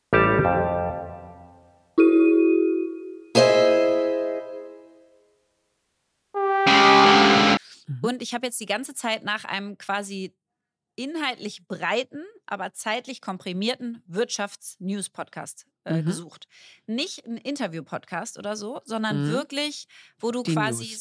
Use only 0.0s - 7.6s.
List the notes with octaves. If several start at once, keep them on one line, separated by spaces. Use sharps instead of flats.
A1 G3 G4 A4 A5
F2
E4 F#4 G#4 D#7
E4 G#4 C5 D#5 E5
G4
C#3 G#3
C#2 D3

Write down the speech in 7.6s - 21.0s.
Mhm. Und ich habe jetzt die ganze Zeit nach einem quasi inhaltlich breiten, aber zeitlich komprimierten Wirtschafts-News-Podcast äh, Mhm. gesucht. Nicht ein Interview-Podcast oder so, sondern Mhm. wirklich, wo du Die quasi News.